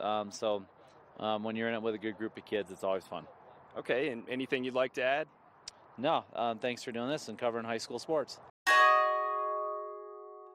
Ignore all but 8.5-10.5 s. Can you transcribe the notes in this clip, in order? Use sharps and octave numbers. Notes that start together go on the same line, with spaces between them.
F#4 G#4 D#5